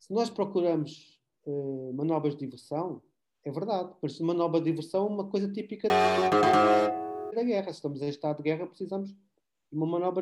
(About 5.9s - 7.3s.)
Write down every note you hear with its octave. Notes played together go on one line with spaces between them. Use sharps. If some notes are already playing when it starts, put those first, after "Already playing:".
Already playing: F#2 G#4
F#4
F#4
G#2 G#4
A2 F#4
G#2
E4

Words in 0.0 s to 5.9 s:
se nós procuramos uh, manobras de diversão, é verdade, mas manobra de diversão é uma coisa típica